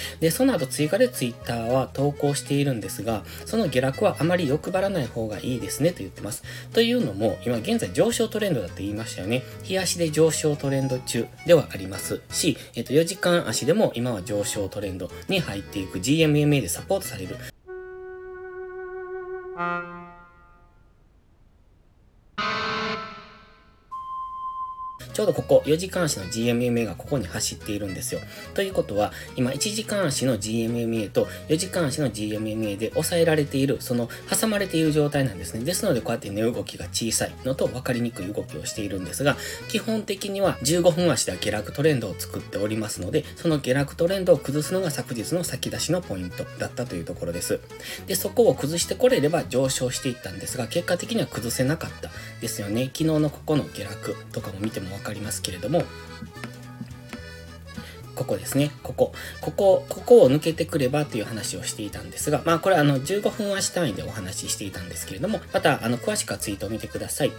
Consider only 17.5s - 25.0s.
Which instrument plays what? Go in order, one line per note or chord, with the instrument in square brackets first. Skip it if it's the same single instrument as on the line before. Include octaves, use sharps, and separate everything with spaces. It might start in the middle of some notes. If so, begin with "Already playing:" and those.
[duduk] F#4
[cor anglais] F3
[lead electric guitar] G#3 A3
[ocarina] C6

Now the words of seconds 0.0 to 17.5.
で、その後追加でツイッターは投稿しているんですが、その下落はあまり欲張らない方がいいですねと言ってます。というのも、今現在上昇トレンドだって言いましたよね。日足で上昇トレンド中ではありますし、えっと、4時間足でも今は上昇トレンドに入っていく GMMA でサポートされる。